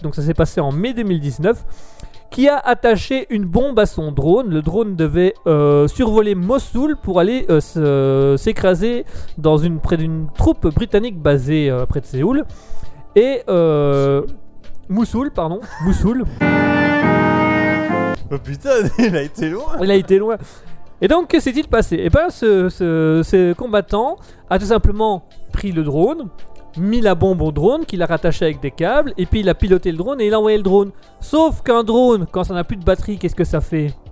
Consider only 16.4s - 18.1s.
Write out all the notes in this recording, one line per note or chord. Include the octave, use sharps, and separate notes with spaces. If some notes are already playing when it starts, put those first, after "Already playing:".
Already playing: F#1 E2 B2 G#3 D4
F#1 E2 B2 G#3 D#4
G#2 F3 A3 C4 F4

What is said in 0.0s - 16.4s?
Donc ça s'est passé en mai 2019. Qui a attaché une bombe à son drone. Le drone devait euh, survoler Mossoul pour aller euh, se- s'écraser dans une près d'une troupe britannique basée euh, près de Séoul. Et Moussoul, pardon, Moussoul.